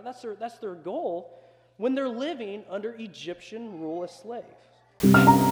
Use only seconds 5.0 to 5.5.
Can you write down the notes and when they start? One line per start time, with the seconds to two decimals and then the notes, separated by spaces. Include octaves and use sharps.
5.03 C3 G3
5.14 F6
5.27 A#5